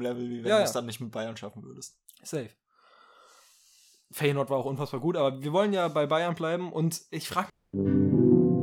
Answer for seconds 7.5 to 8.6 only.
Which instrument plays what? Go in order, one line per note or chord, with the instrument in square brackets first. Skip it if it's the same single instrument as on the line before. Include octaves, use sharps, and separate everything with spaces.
[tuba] G2 [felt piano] D3
[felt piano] C3
D3
[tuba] B2 [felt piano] E3
[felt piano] F3